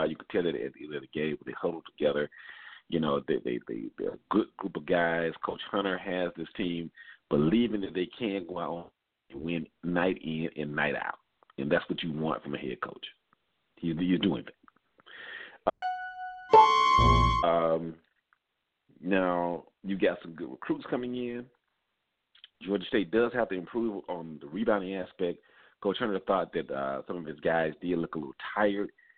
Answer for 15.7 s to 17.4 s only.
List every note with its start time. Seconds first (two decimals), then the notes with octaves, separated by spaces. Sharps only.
15.82 F#5 F#6
16.53 A4 C6 C#6
16.98 A#1 E2